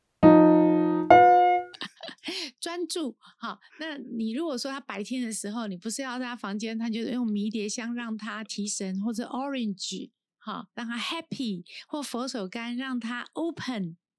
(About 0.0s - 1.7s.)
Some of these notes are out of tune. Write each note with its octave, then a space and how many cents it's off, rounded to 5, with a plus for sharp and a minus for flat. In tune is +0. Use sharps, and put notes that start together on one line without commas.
F3 +25 D#4 +0
F4 +40 B4 +0 F5 +40